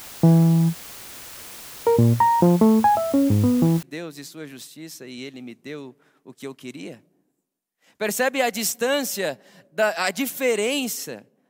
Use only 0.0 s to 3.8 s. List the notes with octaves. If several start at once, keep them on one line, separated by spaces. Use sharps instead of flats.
E3
A#4
A#2
A#5
F3
A3
G#5
E5
C#4
G#2
B3
E3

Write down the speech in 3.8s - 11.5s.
Deus e sua justiça e ele me deu o que eu queria? Percebe a distância, a diferença,